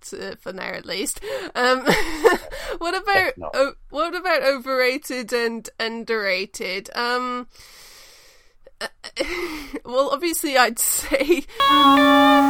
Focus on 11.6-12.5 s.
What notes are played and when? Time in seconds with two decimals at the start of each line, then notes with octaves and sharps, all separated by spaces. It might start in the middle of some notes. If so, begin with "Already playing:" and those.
Already playing: C#5
11.68 D4
11.83 C#4
11.97 D5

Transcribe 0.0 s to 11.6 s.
uh, for now, at least. Um, what about o- what about overrated and underrated? Um, well, obviously, I'd say